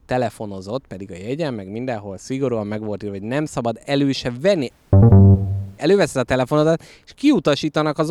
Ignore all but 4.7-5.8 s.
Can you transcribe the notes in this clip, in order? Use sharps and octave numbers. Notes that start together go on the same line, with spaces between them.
G2
A#2
G2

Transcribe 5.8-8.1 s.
Előveszed a telefonodat, és kiutasítanak az